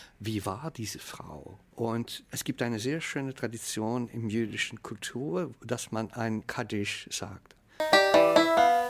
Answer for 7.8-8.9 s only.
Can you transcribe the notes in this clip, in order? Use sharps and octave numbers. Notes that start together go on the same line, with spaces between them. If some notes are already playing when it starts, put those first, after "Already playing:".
Already playing: D#4
G4 D5
E3 D5
E4 E5
B3 F5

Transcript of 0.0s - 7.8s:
wie war diese Frau? Und es gibt eine sehr schöne Tradition im jüdischen Kultur, dass man ein Kaddisch sagt.